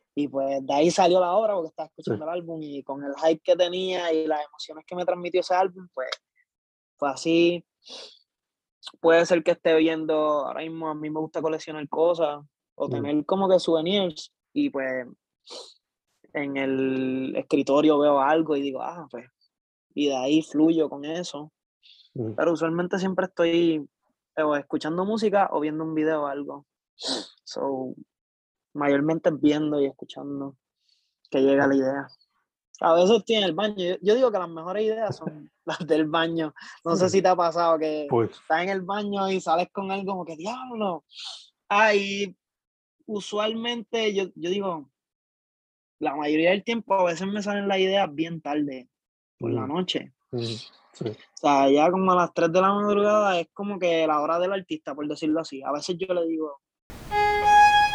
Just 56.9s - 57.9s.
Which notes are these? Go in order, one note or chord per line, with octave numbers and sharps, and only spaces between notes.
G#4
G#5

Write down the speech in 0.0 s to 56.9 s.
y pues de ahí salió la obra porque estaba escuchando el álbum y con el hype que tenía y las emociones que me transmitió ese álbum, pues fue así. Puede ser que esté viendo, ahora mismo a mí me gusta coleccionar cosas o Mm. tener como que souvenirs y pues en el escritorio veo algo y digo, ah, pues, y de ahí fluyo con eso. mm, Pero usualmente siempre estoy o escuchando música o viendo un video o algo. So, mayormente viendo y escuchando que llega la idea. A veces estoy en el baño. Yo, yo digo que las mejores ideas son las del baño. No sé si te ha pasado que Pues, estás en el baño y sales con algo como que diablo. Ay, usualmente yo, yo digo, la mayoría del tiempo a veces me salen las ideas bien tarde, por la Mm. noche. mm, sí, O sea, ya como a las 3 de la madrugada es como que la hora del artista, por decirlo así. A veces yo le digo